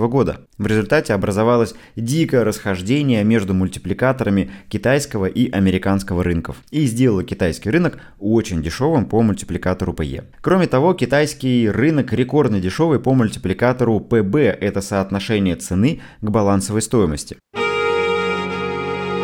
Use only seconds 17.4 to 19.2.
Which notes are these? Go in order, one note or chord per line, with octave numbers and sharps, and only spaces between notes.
F2 C#3 F#3 G#4 A#4
G#4 A#4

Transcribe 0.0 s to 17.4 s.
года. В результате образовалось дикое расхождение между мультипликаторами китайского и американского рынков и сделало китайский рынок очень дешевым по мультипликатору PE. Кроме того, китайский рынок рекордно дешевый по мультипликатору PB, это соотношение цены к балансовой стоимости.